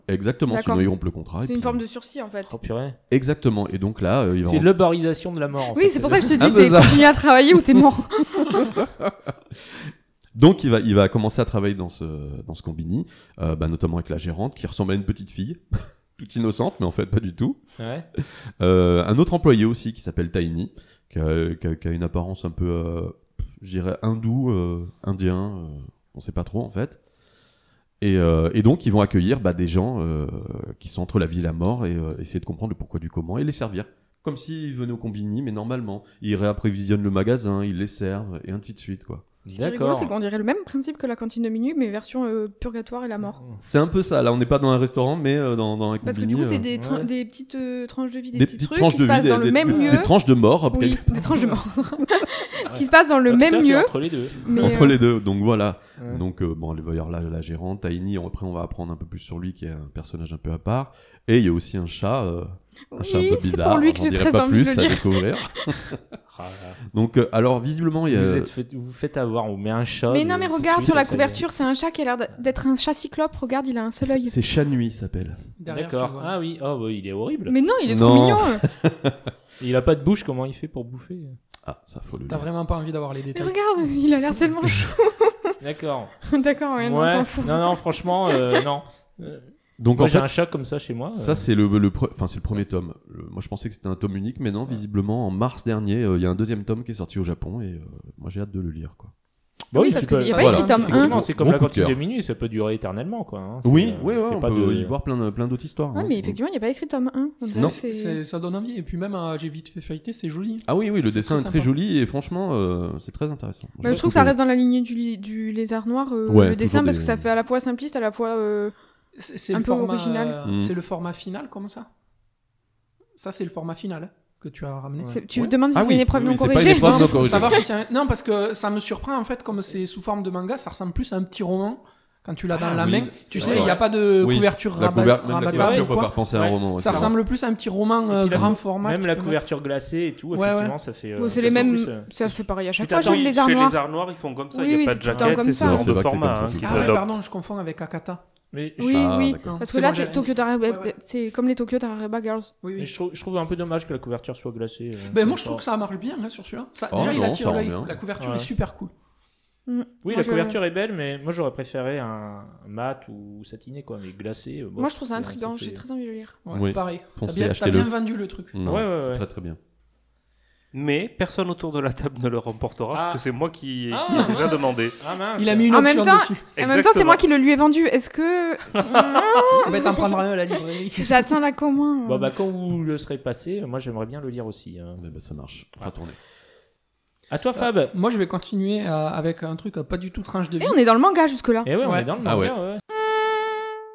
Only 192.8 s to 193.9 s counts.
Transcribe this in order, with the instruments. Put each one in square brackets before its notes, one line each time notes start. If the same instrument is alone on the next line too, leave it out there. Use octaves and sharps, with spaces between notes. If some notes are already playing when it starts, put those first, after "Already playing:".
[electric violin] A4